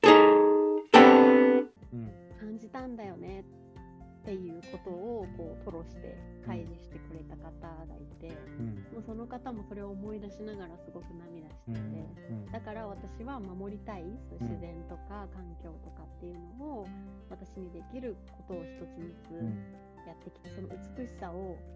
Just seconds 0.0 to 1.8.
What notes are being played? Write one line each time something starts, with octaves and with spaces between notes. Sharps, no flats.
D#4 G#4 A4
B3 C4 D4 G4 A4